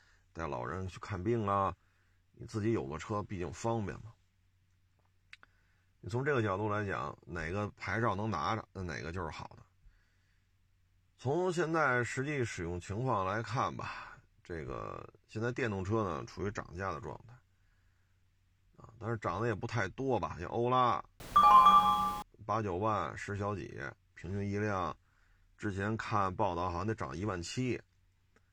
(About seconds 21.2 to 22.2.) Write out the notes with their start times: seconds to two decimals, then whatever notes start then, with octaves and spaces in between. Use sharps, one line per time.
21.36 D6
21.43 G#5
21.51 C6
21.58 G#5
21.66 D6